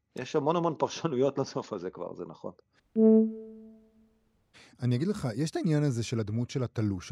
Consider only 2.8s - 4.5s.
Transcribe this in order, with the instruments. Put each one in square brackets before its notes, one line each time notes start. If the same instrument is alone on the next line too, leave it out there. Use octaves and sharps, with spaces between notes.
[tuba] A3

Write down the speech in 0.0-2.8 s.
יש המון המון פרשנויות לסוף הזה כבר, זה נכון.